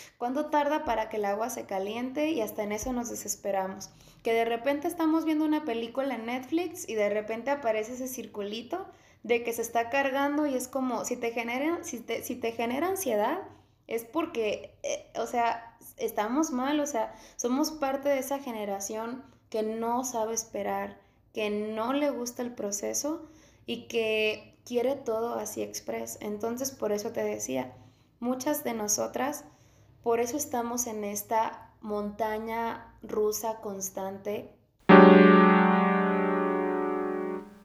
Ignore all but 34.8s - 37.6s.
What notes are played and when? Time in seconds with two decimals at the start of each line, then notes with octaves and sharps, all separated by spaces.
34.89 F#3 G#3 D4 G4 C#5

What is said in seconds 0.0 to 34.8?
¿cuánto tarda para que el agua se caliente? Y hasta en eso nos desesperamos. Que de repente estamos viendo una película en Netflix y de repente aparece ese circulito de que se está cargando y es como, si te genera, si te, si te genera ansiedad, es porque, eh, o sea, estamos mal, o sea, somos parte de esa generación que no sabe esperar que no le gusta el proceso y que quiere todo así express. Entonces, por eso te decía, muchas de nosotras, por eso estamos en esta montaña rusa constante